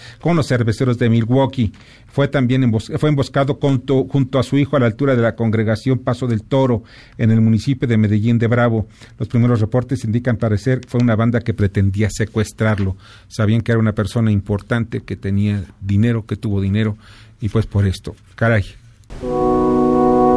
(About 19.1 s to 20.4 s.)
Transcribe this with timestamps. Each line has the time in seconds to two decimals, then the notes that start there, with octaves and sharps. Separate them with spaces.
19.22 D#3 B3 F#4